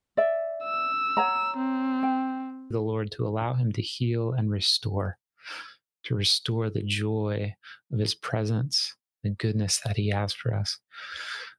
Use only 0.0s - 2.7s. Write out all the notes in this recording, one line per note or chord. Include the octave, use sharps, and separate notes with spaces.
D5 E5
E6
C#5 F#5 A#5
C4
G5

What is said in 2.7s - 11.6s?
the Lord to allow Him to heal and restore, to restore the joy of His presence, the goodness that He has for us.